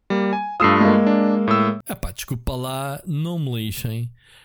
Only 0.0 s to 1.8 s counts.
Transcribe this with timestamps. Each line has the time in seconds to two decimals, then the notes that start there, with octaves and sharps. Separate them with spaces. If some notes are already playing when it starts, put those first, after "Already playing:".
0.10 G3 A#3
0.33 G#5
0.60 G2 A3 F4 D#6 E6 C7
0.81 G#3 A#3
1.07 D4
1.48 A2 E6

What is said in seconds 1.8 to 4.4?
Ah pá, desculpa lá, não me lixem.